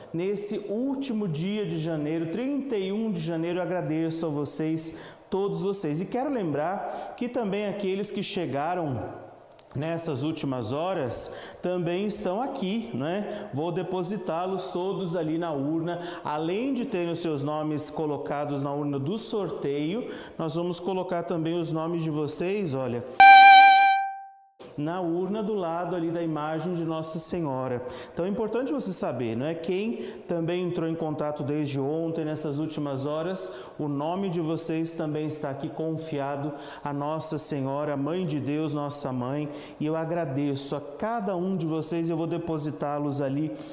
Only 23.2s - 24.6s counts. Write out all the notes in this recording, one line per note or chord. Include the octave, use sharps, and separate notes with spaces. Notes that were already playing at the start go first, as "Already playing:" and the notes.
Already playing: G5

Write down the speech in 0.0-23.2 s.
Nesse último dia de janeiro, 31 de janeiro, agradeço a vocês, todos vocês. E quero lembrar que também aqueles que chegaram nessas últimas horas também estão aqui, né? Vou depositá-los todos ali na urna, além de terem os seus nomes colocados na urna do sorteio, nós vamos colocar também os nomes de vocês, olha,